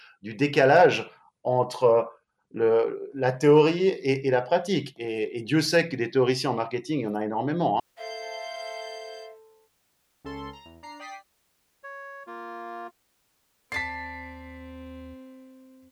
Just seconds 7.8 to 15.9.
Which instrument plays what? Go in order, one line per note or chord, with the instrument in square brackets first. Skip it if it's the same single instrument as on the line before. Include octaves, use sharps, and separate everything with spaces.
[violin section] A4 C5 G6 [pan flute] E5 [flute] F5
[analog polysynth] C#2 C#4 A4 C6
A#5
E2
D4 A#5 C7
D5 G5 D#6 B6 C7
[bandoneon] C#5
A#3 F4
[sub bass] D#2 [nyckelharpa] C4 [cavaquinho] D5 A5 [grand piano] B6 C7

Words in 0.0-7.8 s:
du décalage entre le, la théorie et, la pratique. Et, Dieu sait que des théoriciens en marketing, il y en a énormément.